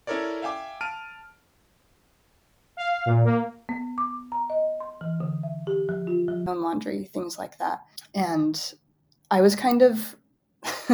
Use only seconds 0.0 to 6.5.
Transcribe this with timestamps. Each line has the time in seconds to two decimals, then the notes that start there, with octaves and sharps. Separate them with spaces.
0.07 C#4 E4 A4 A#4 C#5 D5
0.42 E5 F5 G5 G#5 D6
0.81 A5 F6 D7 D#7
2.77 F5
3.06 A#2
3.24 A#3
3.69 B3
3.98 D6
4.32 A#5
4.50 D#5
4.80 C6
5.01 E3
5.20 D3
5.43 E5
5.67 G4
5.89 F3
6.07 F4
6.28 F3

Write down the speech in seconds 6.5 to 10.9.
own laundry, things like that. And I was kind of